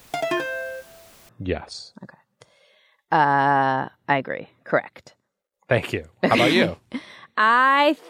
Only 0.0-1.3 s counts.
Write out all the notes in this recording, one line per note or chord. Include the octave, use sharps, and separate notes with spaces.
F5
E5
F4
C5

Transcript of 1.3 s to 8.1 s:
Yes, Uh, I agree. Correct. thank you. How about you? I